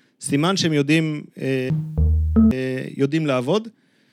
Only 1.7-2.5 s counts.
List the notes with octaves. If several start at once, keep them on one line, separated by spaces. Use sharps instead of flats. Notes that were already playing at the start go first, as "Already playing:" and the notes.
Already playing: D#3
D#2
A3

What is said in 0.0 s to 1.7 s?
סימן שהם יודעים,